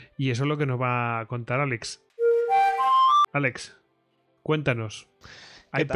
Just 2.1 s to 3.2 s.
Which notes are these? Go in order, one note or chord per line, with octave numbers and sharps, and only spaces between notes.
A#4
G5
C6
D6